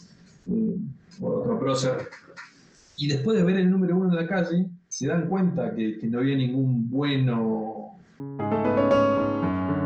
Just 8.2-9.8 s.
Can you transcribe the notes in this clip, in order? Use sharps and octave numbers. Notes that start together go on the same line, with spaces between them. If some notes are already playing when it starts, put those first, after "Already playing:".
Already playing: C#3
G#2 G#3 G#4
A3 A4
G#2 B3 B4
C#4 C#5
G#2 C#4 C#5
G#2
F#2
D3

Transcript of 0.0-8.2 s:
eh, otro prócer. Y después de ver el número uno de la calle, se dan cuenta que, no había ningún bueno